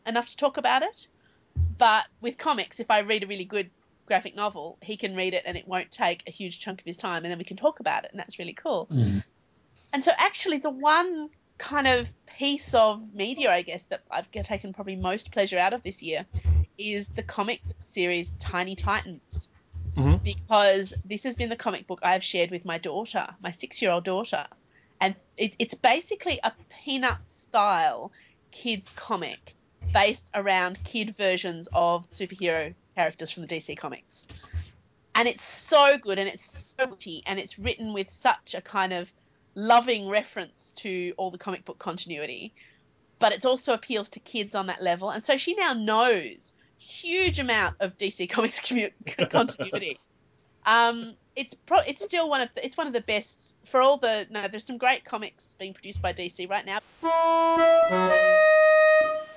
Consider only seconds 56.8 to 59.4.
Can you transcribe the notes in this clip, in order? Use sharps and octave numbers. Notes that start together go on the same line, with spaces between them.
E4
E5
F#3
D#5